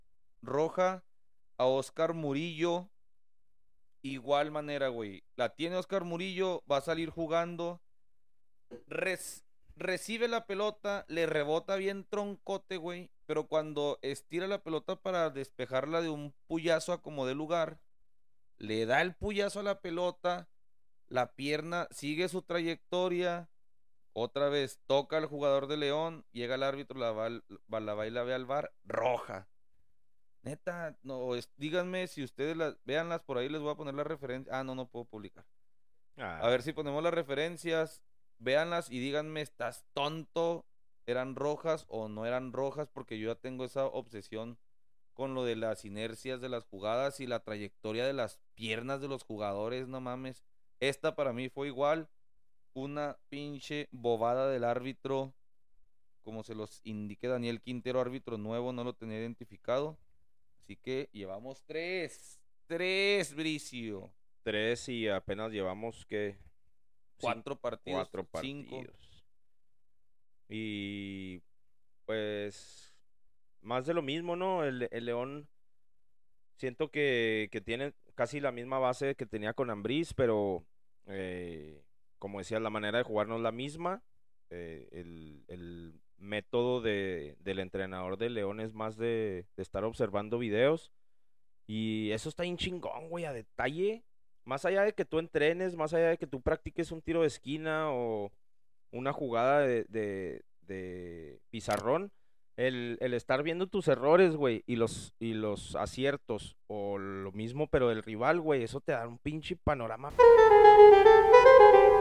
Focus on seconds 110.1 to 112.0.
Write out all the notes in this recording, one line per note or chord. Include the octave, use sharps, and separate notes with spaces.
B4
A#4
A4
G#4
G#4
G#4
G4
A4
B4
C5
G#4
G4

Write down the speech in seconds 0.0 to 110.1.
roja a Oscar Murillo igual manera, güey. La tiene Oscar Murillo, va a salir jugando res- recibe la pelota, le rebota bien troncote, güey, pero cuando estira la pelota para despejarla de un puyazo a como de lugar, le da el puyazo a la pelota, la pierna sigue su trayectoria, otra vez toca al jugador de León, llega el árbitro, la va, la va y la ve al bar, roja. Neta, no, es- díganme si ustedes las, véanlas por ahí, les voy a poner la referencia. Ah, no, no puedo publicar. Ah, A ver si ponemos las referencias, véanlas y díganme, ¿estás tonto? ¿Eran rojas o no eran rojas? Porque yo ya tengo esa obsesión con lo de las inercias de las jugadas y la trayectoria de las piernas de los jugadores, no mames. Esta para mí fue igual una pinche bobada del árbitro, como se los indique Daniel Quintero, árbitro nuevo, no lo tenía identificado. Así que llevamos tres, tres, Bricio. Tres y apenas llevamos que Cuatro partidos. cuatro cinco. partidos. Y pues más de lo mismo, ¿no? El, el León siento que, que tiene casi la misma base que tenía con Ambriz, pero eh, como decía, la manera de jugar no es la misma. Eh, el, el método de, del entrenador de León es más de, de estar observando videos. Y eso está bien chingón, güey, a detalle. Más allá de que tú entrenes, más allá de que tú practiques un tiro de esquina o una jugada de, de, de pizarrón, el, el estar viendo tus errores, güey, y los, y los aciertos, o lo mismo, pero del rival, güey, eso te da un pinche panorama